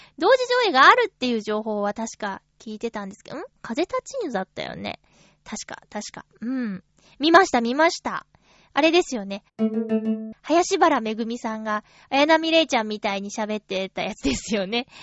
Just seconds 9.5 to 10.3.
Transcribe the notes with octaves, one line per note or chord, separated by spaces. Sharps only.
A3
A#3
A3
A3